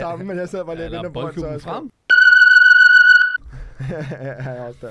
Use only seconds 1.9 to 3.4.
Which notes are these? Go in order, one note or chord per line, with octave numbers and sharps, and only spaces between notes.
F#6